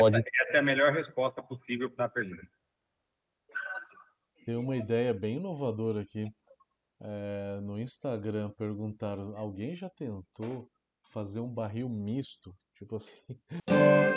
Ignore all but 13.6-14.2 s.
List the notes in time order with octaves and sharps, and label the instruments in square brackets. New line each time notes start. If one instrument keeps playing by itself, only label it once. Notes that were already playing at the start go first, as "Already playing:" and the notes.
[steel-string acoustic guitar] D3 G3 B3 [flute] C5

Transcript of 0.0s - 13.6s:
pode... essa é a melhor resposta possível para a pergunta. Tem uma ideia bem inovadora aqui. É, no Instagram perguntaram: alguém já tentou fazer um barril misto? Tipo assim,